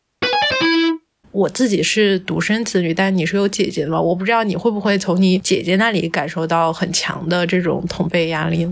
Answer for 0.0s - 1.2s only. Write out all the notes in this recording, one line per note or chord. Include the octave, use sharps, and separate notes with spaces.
B4
G#5
D5
C5
E4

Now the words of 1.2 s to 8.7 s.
我自己是独生子女，但你是有姐姐的嘛？我不知道你会不会从你姐姐那里感受到很强的这种同辈压力。